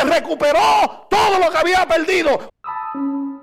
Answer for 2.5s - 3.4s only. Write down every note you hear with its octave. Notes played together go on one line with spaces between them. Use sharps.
A5 B5 D#6 E6
C#4